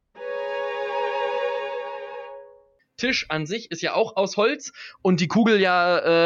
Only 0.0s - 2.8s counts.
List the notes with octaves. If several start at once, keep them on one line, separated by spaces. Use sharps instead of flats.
G#4 B4 C#5 G#5 A#5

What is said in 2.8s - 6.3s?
Tisch an sich ist ja auch aus Holz und die Kugel ja